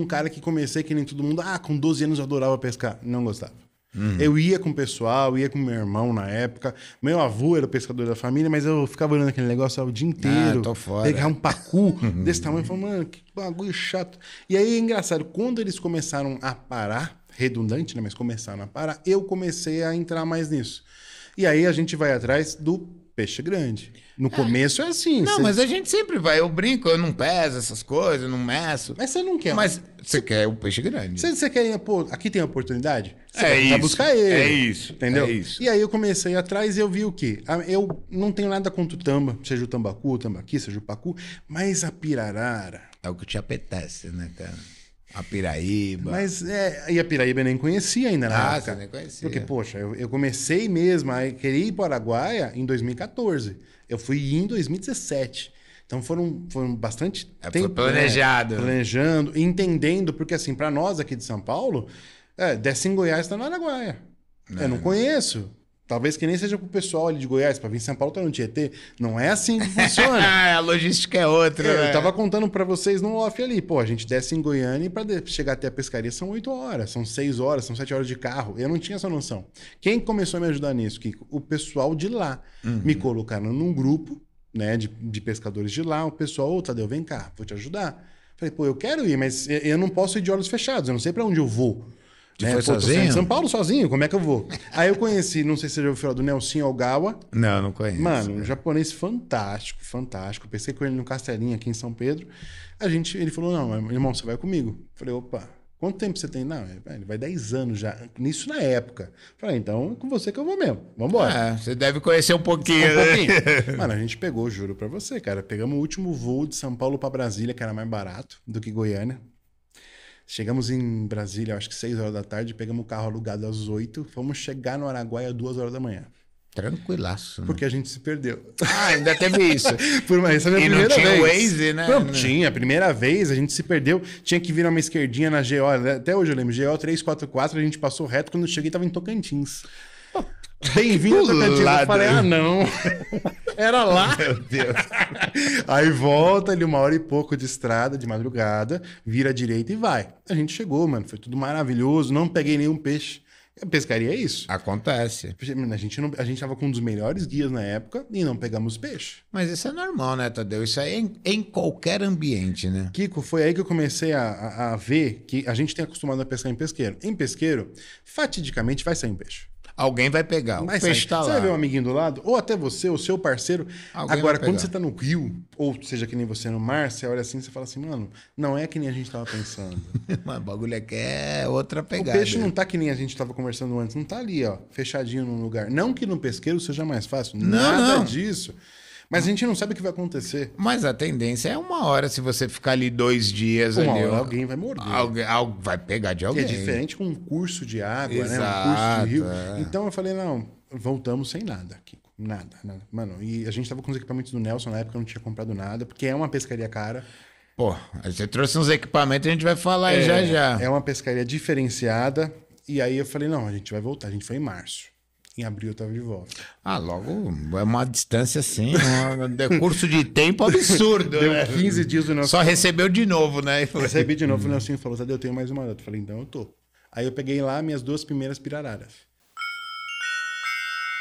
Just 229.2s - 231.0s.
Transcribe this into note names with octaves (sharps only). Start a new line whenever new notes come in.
E6 F6 C#7
F7
F#6 A#6 E7
E6 G6 C7 C#7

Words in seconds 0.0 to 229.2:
cara que comecei que nem todo mundo, ah, com 12 anos eu adorava pescar. Não gostava. Eu ia com o pessoal, ia com meu irmão na época. Meu avô era pescador da família, mas eu ficava olhando aquele negócio o dia inteiro. tô fora. Pegar um pacu desse tamanho e falar, mano, que bagulho chato. E aí é engraçado, quando eles começaram a parar, redundante, né? Mas começaram a parar, eu comecei a entrar mais nisso. E aí a gente vai atrás do peixe grande. No começo é assim. Não, cê- mas a gente sempre vai, eu brinco, eu não peso essas coisas, não meço. mas você não quer. Mas você quer o peixe grande. Você, você quer ir, pô, aqui tem oportunidade? Você É vai isso, buscar ele. é isso, Entendeu? é isso. E aí eu comecei atrás e eu vi o quê? Eu não tenho nada contra o tamba, seja o tambacu, o tambaqui, seja o pacu, mas a pirarara. É o que te apetece, né, cara? A piraíba. Mas é, e a Piraíba eu nem conhecia ainda na Ah, época. nem conhecia. Porque, poxa, eu, eu comecei mesmo a querer ir para o Araguaia em 2014. Eu fui em 2017. Então foram, foram bastante É, tempo. planejado, né? né? Planejando, entendendo, porque assim, para nós aqui de São Paulo, é, desce em Goiás está no Araguaia. eu não conheço. Talvez que nem seja pro pessoal ali de Goiás, para vir em São Paulo tá no Tietê. Não é assim que funciona. a logística é outra, É, né? eu tava contando pra vocês no off ali. Pô, a gente desce em Goiânia e pra chegar até a pescaria são 8 horas, são 6 horas, são 7 horas de carro. Eu não tinha essa noção. Quem começou a me ajudar nisso, Kiko? O pessoal de lá. Me colocaram num grupo, né, de, de pescadores de lá. O pessoal, ô Tadeu, vem cá, vou te ajudar. Falei, pô, eu quero ir, mas eu- não posso ir de olhos fechados, eu não sei pra onde eu vou. Você foi Pô, tô sozinho? de São Paulo sozinho, como é que eu vou? Aí eu conheci, não sei se você já ouviu falar do Nelson Algawa, Não, não conheço. Mano, um japonês fantástico, fantástico. Pensei com ele no Castelinho aqui em São Pedro. A gente, ele falou: Não, irmão, você vai comigo. Falei: Opa, quanto tempo você tem? Não, ele vai 10 anos já. Nisso na época. Falei: Então é com você que eu vou mesmo. Vambora. É, você deve conhecer um pouquinho. Um né? pouquinho. Mano, a gente pegou, juro pra você, cara. Pegamos o último voo de São Paulo pra Brasília, que era mais barato do que Goiânia. Chegamos em Brasília, acho que 6 horas da tarde, pegamos o carro alugado às 8, fomos chegar no Araguaia às 2 horas da manhã. Tranquilaço. né? Porque a gente se perdeu. Ah, ainda teve isso. Por uma, essa é a minha E não primeira tinha o vez. Waze, né? Não, Não. tinha. A primeira vez a gente se perdeu. Tinha que virar uma esquerdinha na GO. né? Até hoje eu lembro. GO 344, a gente passou reto. Quando eu cheguei, tava em Tocantins. Bem-vindo Tocantins. Eu falei, ah, não. Era lá. Meu Deus. Aí volta ali uma hora e pouco de estrada, de madrugada, vira à direita e vai. A gente chegou, mano. Foi tudo maravilhoso. Não peguei nenhum peixe. A pescaria é isso. Acontece. A gente, não, a gente tava com um dos melhores guias na época e não pegamos peixe. Mas isso é normal, né, Tadeu? Isso aí é em, em qualquer ambiente, né? Kiko, foi aí que eu comecei a, a- a ver que a gente tem acostumado a pescar em pesqueiro. Em pesqueiro, fatidicamente vai sair um peixe. Alguém vai pegar. O Vai peixe tá você lá. vai ver um amiguinho do lado, ou até você, o seu parceiro. Alguém Agora, quando você tá no rio, ou seja, que nem você no mar, você olha assim e fala assim, mano, não é que nem a gente tava pensando. Mas o bagulho aqui é outra o pegada. peixe não tá que nem a gente tava conversando antes, não tá ali, ó, fechadinho num lugar. Não que no pesqueiro seja mais fácil, nada não. disso. Mas a gente não sabe o que vai acontecer. Mas a tendência é uma hora, se você ficar ali dois dias Uma ali. hora alguém vai morder. Alguém, al- vai pegar de E alguém. é diferente com um curso de água, né? Um Exato, curso de rio. é. Então eu falei, não, voltamos sem nada, Kiko. Nada, nada. Mano, e a gente tava com os equipamentos do Nelson na época, eu não tinha comprado nada, porque é uma pescaria cara. Pô, você trouxe uns equipamentos, a gente vai falar aí já já. É uma pescaria diferenciada. E aí eu falei, não, a gente vai voltar. A gente foi em março. Em abril eu tava de volta. Ah, logo é uma distância assim, um decurso de tempo absurdo. Deu né? 15 dias do Nelson. Só recebeu de novo, né? E foi- Recebi de novo, o Nelson falou, Tadeu, eu tenho mais uma data. Eu falei, então eu tô. Aí eu peguei lá minhas duas primeiras pirararas.